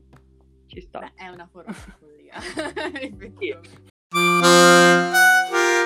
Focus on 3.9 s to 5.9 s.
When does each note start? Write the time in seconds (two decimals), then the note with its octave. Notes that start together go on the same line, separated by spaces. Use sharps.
4.14 F3 D6
4.42 F3 C4 F5
5.13 F#5
5.49 F4 G4 A#4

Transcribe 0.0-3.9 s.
Ci sta, Beh, è una forma di follia. Effettivamente.